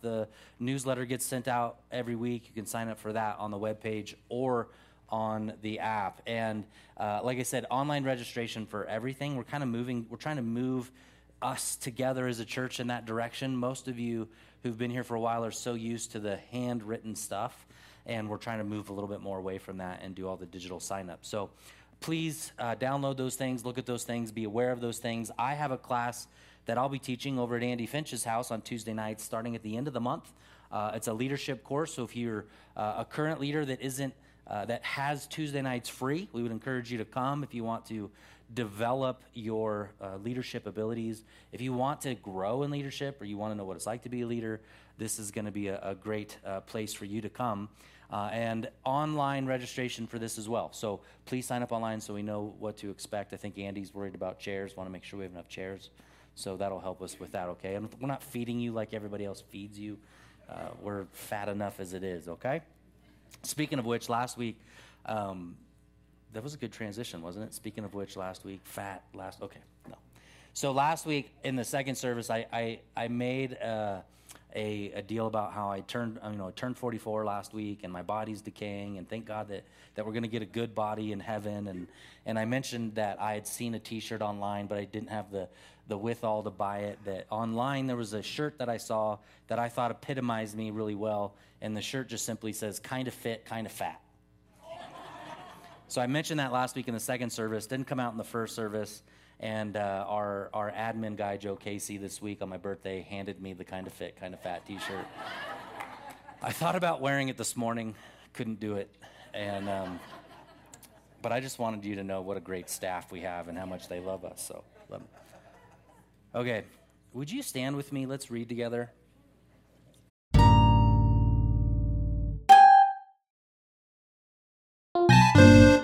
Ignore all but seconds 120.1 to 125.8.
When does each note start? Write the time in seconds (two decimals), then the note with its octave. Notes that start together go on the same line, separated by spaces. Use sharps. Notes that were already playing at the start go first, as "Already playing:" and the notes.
120.34 A1 F#2 D3 A#5
122.49 G5 G#5
124.95 F4
125.09 B1 G#5 A5 G6 A#6
125.21 B5
125.35 G1 A#2 D4 C5